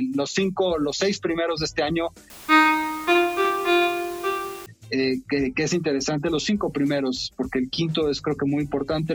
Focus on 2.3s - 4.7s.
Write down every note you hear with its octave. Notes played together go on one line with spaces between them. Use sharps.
D#4
F4
G4
F4
G4